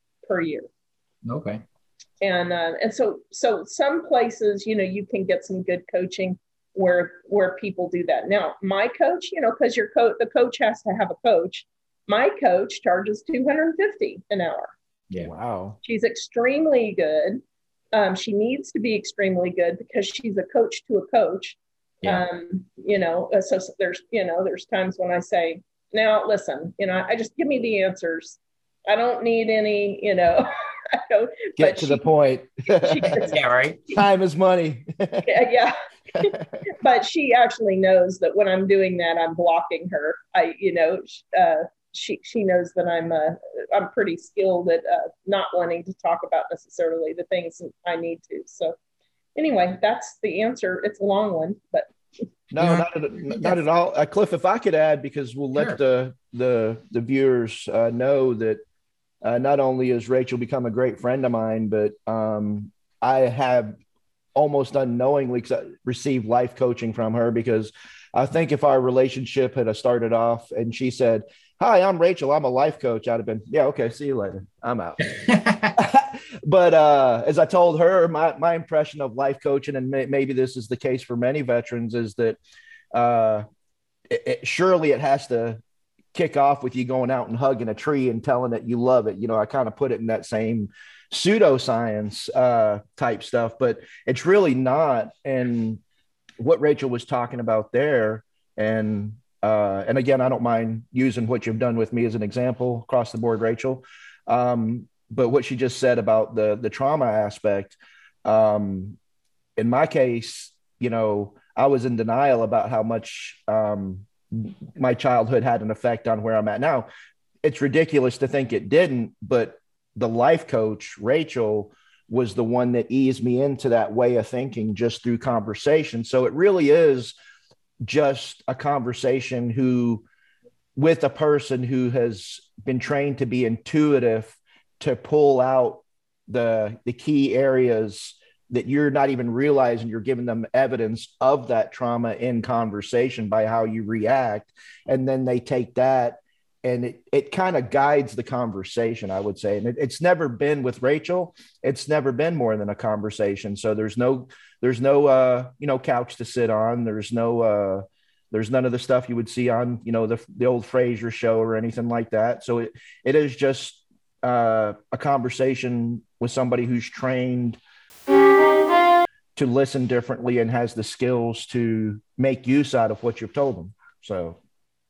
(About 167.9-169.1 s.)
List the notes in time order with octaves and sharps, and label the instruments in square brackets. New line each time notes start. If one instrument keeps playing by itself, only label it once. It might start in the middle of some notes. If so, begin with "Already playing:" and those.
[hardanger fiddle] C#4 [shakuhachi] G4
[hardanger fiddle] D#4
F4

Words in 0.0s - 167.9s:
per year. Okay. And, uh, and so, so some places, you know, you can get some good coaching where, where people do that. Now, my coach, you know, cause your coach, the coach has to have a coach. My coach charges 250 an hour. Yeah. Wow. She's extremely good. Um, she needs to be extremely good because she's a coach to a coach. Yeah. Um, you know, uh, so, so there's, you know, there's times when I say, now listen, you know, I just give me the answers. I don't need any, you know, get to she, the point. yeah, right. Time is money. yeah. but she actually knows that when I'm doing that, I'm blocking her. I, you know, uh, she she knows that I'm uh, I'm pretty skilled at uh, not wanting to talk about necessarily the things I need to. So anyway, that's the answer. It's a long one, but no, yeah. not at, not at all. Uh, Cliff, if I could add, because we'll let sure. the the the viewers uh, know that uh, not only has Racheal become a great friend of mine, but um, I have almost unknowingly received life coaching from her because I think if our relationship had started off and she said, "Hi, I'm Racheal. I'm a life coach," I'd have been, "Yeah, okay, see you later. I'm out." but uh, as I told her, my, my impression of life coaching, and may, maybe this is the case for many veterans, is that uh, it, it, surely it has to kick off with you going out and hugging a tree and telling it you love it. You know, I kind of put it in that same pseudoscience uh, type stuff, but it's really not. And what Racheal was talking about there and uh, and again, I don't mind using what you've done with me as an example across the board, Racheal. Um, but what she just said about the the trauma aspect, um, in my case, you know, I was in denial about how much um, my childhood had an effect on where I'm at now. It's ridiculous to think it didn't, but the life coach, Racheal, was the one that eased me into that way of thinking just through conversation. So it really is just a conversation who with a person who has been trained to be intuitive to pull out the the key areas that you're not even realizing you're giving them evidence of that trauma in conversation by how you react. And then they take that and it, it kind of guides the conversation i would say. And it, it's never been with racheal. It's never been more than a conversation. So there's no there's no uh you know couch to sit on. There's no uh there's none of the stuff you would see on you know the, the old Frasier show or anything like that. So it, it is just uh, a conversation with somebody who's trained